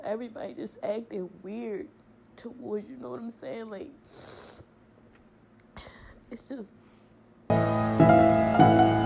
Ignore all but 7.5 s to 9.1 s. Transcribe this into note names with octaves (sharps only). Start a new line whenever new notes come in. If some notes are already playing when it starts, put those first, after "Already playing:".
Already playing: A2 E3 D#5
A2 E3 E5
F5
E5
F5
A2 E3 F#5
F#5